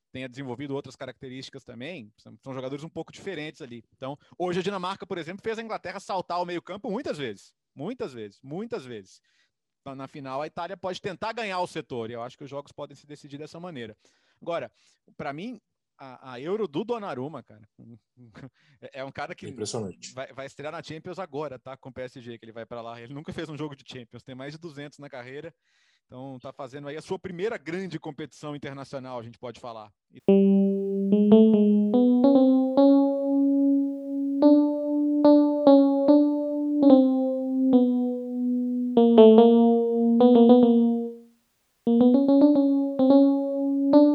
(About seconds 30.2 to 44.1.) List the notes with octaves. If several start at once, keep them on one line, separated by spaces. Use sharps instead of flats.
G3
G#3
A3
G#3
B3
C#4
C4
C#4
D4
D4
C#4
D4
C#4
C4
B3
A#3
A3
A#3
B3
A#3
B3
A#3
A#3
B3
C#4
C#4
D4
C#4
C4
C#4
D4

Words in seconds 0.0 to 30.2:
tenha desenvolvido outras características também, são, são, jogadores um pouco diferentes ali. Então, hoje a Dinamarca, por exemplo, fez a Inglaterra saltar ao meio-campo muitas vezes. Muitas vezes, muitas vezes. Na final, a Itália pode tentar ganhar o setor, e eu acho que os jogos podem se decidir dessa maneira. Agora, para mim, a, a, Euro do Donnarumma, cara. É um cara que vai, vai, estrear na Champions agora, tá? Com o PSG, que ele vai para lá. Ele nunca fez um jogo de Champions, tem mais de 200 na carreira. Então está fazendo aí a sua primeira grande competição internacional, a gente pode falar. E